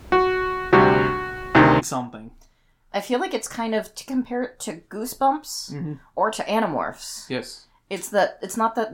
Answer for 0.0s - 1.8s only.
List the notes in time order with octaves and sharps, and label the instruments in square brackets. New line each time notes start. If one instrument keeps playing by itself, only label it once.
[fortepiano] F#4
D2 C3 G3 F#4
D2 C3 D#3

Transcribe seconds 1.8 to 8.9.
something. I feel like it's kind of to compare it to Goosebumps Mhm. or to Animorphs. Yes. It's that it's not that